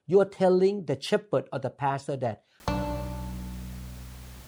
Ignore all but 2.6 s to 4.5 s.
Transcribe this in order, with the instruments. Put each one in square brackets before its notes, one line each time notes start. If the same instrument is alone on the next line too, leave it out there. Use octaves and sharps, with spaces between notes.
[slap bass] B1 D#3 F#3 [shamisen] D4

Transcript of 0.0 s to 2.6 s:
you are telling the shepherd or the pastor that